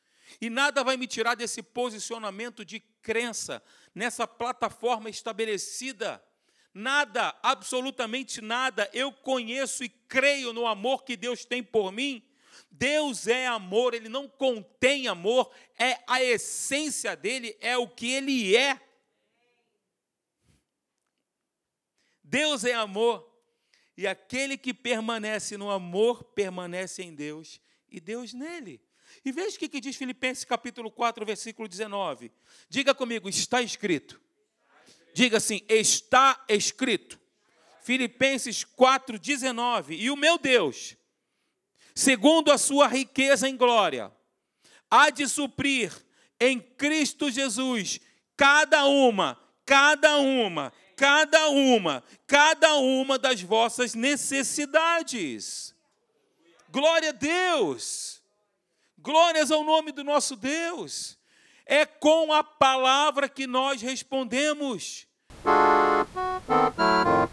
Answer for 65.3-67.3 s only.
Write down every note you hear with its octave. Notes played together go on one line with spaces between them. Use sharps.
G#3 D4 F4 F#4 G#4 A4
F#4
D#3 B3 C4 A4
F#3 A3 E4 F6
F2 A2 D#3 F4